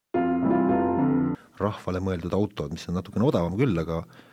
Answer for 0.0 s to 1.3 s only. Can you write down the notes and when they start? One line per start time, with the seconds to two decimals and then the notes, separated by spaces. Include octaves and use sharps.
0.14 F2 F4
0.42 C3 E3 G3
0.50 F4
0.69 F1 F4
0.97 F2 D3 F3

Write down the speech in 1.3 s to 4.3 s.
rahvale mõeldud auto, mis on natukene odavam küll, aga